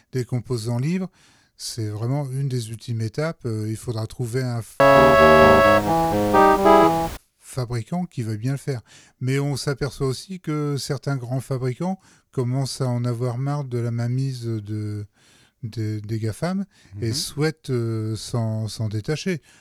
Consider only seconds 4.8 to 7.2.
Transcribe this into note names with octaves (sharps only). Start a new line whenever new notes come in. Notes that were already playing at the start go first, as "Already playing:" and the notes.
Already playing: C#3 C#5 E5
D#2
D#2
G#2
G#2
E3
G#2
G3 D#4 G4
G3
E4 G#4
E3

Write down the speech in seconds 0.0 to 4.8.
des composants libres, c'est vraiment une des ultimes étapes. Euh, il faudra trouver un